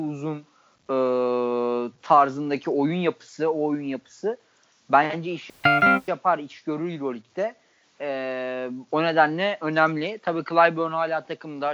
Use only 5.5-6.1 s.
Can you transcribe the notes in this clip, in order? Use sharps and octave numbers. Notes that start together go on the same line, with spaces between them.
D3 F5
G3 C4 F5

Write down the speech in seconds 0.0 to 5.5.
uzun e, tarzındaki oyun yapısı, o oyun yapısı bence iş